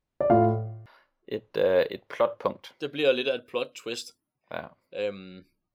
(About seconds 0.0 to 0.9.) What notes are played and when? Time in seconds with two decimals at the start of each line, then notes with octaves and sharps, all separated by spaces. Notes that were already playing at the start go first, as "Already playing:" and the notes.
0.21 D5
0.30 A2 F4 F5